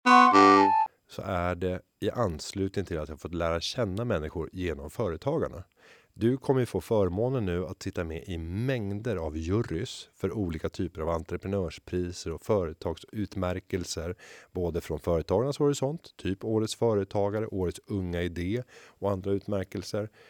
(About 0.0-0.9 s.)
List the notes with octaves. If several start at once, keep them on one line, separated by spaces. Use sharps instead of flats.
B3 F#5 C6 C#6
G2 F#5 D6
G#5 A5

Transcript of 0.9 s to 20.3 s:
så är det i anslutning till att jag fått lära känna människor genom företagarna. Du kommer få förmånen nu att sitta med i mängder av jurys för olika typer av entreprenörspriser och företagsutmärkelser, både från företagarnas horisont, typ årets företagare, årets unga idé och andra utmärkelser,